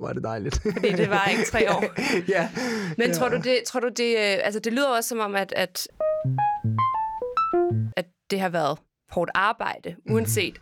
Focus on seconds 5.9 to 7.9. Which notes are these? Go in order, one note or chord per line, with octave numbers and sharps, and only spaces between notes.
D#5
C3
G#5
A2
C6
A5
B4
E6
F4
A2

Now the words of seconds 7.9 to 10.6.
at det har været hårdt arbejde, uanset mm.